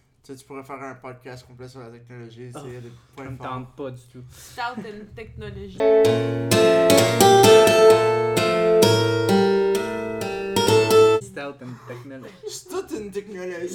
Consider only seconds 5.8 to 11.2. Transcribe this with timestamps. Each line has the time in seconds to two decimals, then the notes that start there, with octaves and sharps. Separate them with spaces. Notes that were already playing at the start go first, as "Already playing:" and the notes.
Already playing: A3 C#4
6.05 A#2
6.51 F3 A3
6.90 C#4
6.97 A#2 A#3
7.20 G4
7.43 F3 A3 A4
7.67 A4
7.90 A#2
8.37 F3 A3
8.82 A2 A#4
9.29 G3
9.75 A2
10.21 G3
10.56 A#4
10.67 A2 A4
10.90 A4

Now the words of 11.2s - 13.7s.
Stealth and technology. C'est toute une technologie.